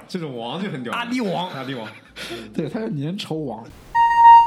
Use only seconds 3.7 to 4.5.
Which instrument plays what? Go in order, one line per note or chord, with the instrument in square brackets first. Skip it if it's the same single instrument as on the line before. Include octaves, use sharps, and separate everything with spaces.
[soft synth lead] A#5
A#5
A#5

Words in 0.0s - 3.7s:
这种王就很屌，阿迪王阿迪王，对，它叫粘稠王。